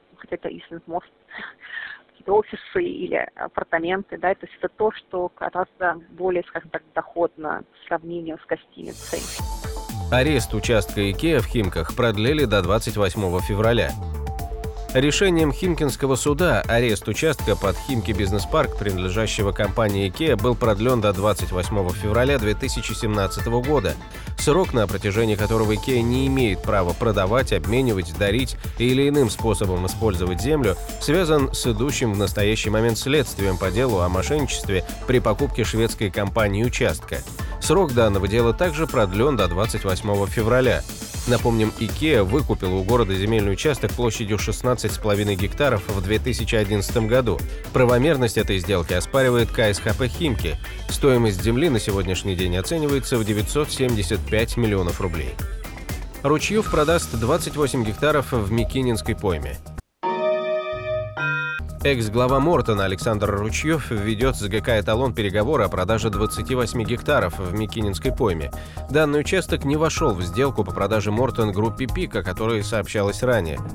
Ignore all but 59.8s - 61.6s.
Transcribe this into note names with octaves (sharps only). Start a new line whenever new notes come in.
E3 F#3 A3 A#3 D#5 D6 A6
A#1 G#2 B2
D3 B4 F6 G6 A#6 D#7